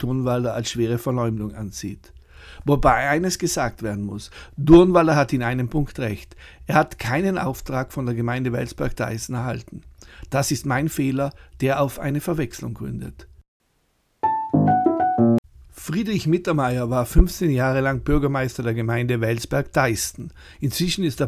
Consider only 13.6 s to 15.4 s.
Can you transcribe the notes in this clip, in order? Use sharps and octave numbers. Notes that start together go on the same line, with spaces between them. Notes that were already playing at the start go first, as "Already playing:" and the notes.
A5
G#1
F#5
E4
F#5
A#2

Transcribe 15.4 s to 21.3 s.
Friedrich Mittermeier war 15 Jahre lang Bürgermeister der Gemeinde Welsberg-Deisten. Inzwischen ist er